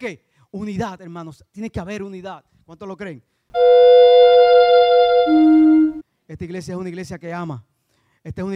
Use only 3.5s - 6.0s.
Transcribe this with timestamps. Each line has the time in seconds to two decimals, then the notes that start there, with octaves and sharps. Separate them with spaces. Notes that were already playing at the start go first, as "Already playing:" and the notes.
3.55 B4 F5
5.26 D#4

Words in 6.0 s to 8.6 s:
Esta iglesia es una iglesia que ama. Esta es una